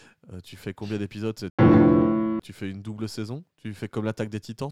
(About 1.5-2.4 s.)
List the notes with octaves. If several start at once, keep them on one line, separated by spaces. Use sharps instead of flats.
F1 F2 A2 D3 F3 B3
A2